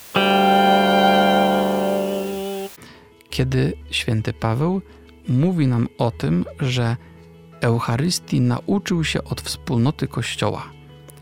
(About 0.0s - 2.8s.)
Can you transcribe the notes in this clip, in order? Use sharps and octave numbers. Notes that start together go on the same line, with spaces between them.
D2 G3 F5 G5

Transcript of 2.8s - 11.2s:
kiedy święty Paweł mówi nam o tym, że Eucharystii nauczył się od wspólnoty Kościoła.